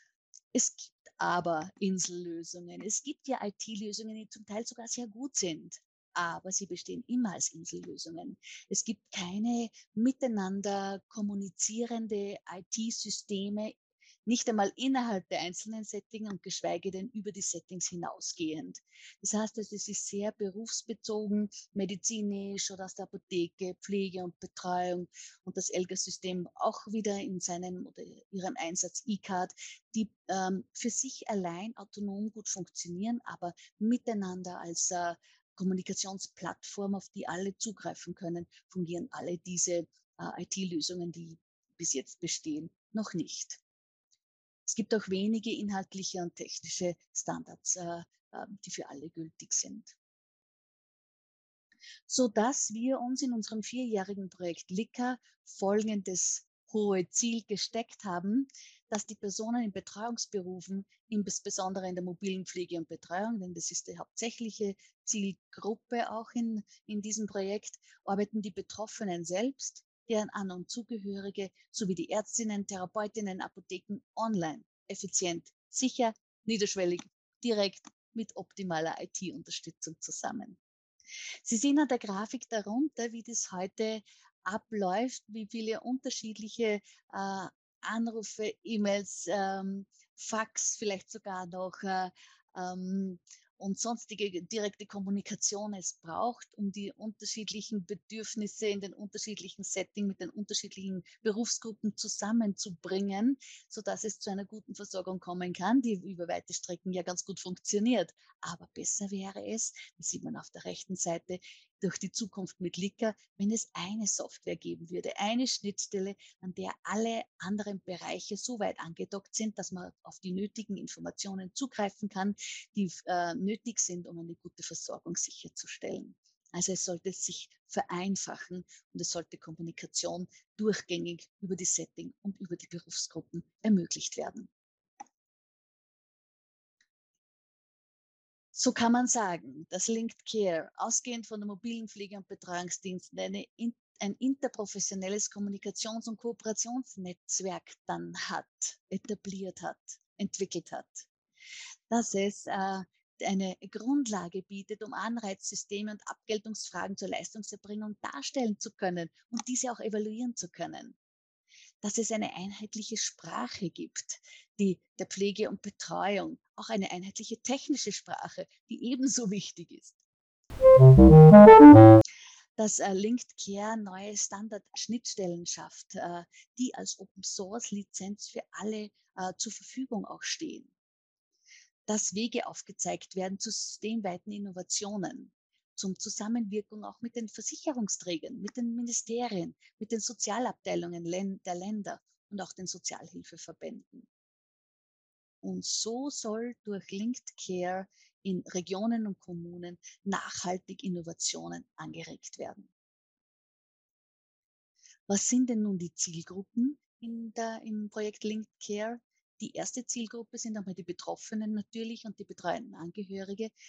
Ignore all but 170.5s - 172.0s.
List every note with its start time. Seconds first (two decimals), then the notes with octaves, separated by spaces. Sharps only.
170.62 C5
170.78 C3
170.97 C2
171.10 D#3
171.32 G#3
171.47 A4
171.60 D4
171.74 A2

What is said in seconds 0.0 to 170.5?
Es gibt aber Insellösungen. Es gibt ja IT-Lösungen, die zum Teil sogar sehr gut sind aber sie bestehen immer als Insellösungen. Es gibt keine miteinander kommunizierende IT-Systeme, nicht einmal innerhalb der einzelnen Settings und geschweige denn über die Settings hinausgehend. Das heißt, es ist sehr berufsbezogen, medizinisch oder aus der Apotheke, Pflege und Betreuung und das ELGA-System auch wieder in seinem oder ihrem Einsatz E-Card, die ähm, für sich allein autonom gut funktionieren, aber miteinander als äh, Kommunikationsplattform, auf die alle zugreifen können, fungieren alle diese äh, IT-Lösungen, die bis jetzt bestehen, noch nicht. Es gibt auch wenige inhaltliche und technische Standards, äh, äh, die für alle gültig sind. So dass wir uns in unserem vierjährigen Projekt LICA folgendes hohe Ziel gesteckt haben, dass die Personen in Betreuungsberufen, insbesondere in der mobilen Pflege und Betreuung, denn das ist die hauptsächliche Zielgruppe auch in, in diesem Projekt, arbeiten die Betroffenen selbst, deren An- und Zugehörige sowie die Ärztinnen, Therapeutinnen, Apotheken online, effizient, sicher, niederschwellig, direkt mit optimaler IT-Unterstützung zusammen. Sie sehen an der Grafik darunter, wie das heute abläuft, wie viele unterschiedliche äh, Anrufe, E-Mails, ähm, Fax, vielleicht sogar noch äh, ähm, und sonstige direkte Kommunikation es braucht, um die unterschiedlichen Bedürfnisse in den unterschiedlichen Settings mit den unterschiedlichen Berufsgruppen zusammenzubringen, so dass es zu einer guten Versorgung kommen kann, die über weite Strecken ja ganz gut funktioniert. Aber besser wäre es, das sieht man auf der rechten Seite, durch die Zukunft mit Lika, wenn es eine Software geben würde, eine Schnittstelle, an der alle anderen Bereiche so weit angedockt sind, dass man auf die nötigen Informationen zugreifen kann, die äh, nötig sind, um eine gute Versorgung sicherzustellen. Also es sollte sich vereinfachen und es sollte Kommunikation durchgängig über die Setting und über die Berufsgruppen ermöglicht werden. So kann man sagen, dass Linked Care ausgehend von der mobilen Pflege- und Betreuungsdiensten eine, ein interprofessionelles Kommunikations- und Kooperationsnetzwerk dann hat, etabliert hat, entwickelt hat. Dass es äh, eine Grundlage bietet, um Anreizsysteme und Abgeltungsfragen zur Leistungserbringung darstellen zu können und diese auch evaluieren zu können dass es eine einheitliche Sprache gibt, die der Pflege und Betreuung, auch eine einheitliche technische Sprache, die ebenso wichtig ist.